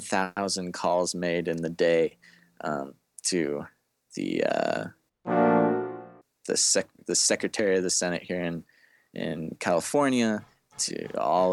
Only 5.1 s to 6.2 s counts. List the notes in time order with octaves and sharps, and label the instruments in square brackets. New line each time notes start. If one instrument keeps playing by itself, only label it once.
[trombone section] A#2 F3 A3 D4 F#4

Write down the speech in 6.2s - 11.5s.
the sec- the secretary of the Senate here in in California to all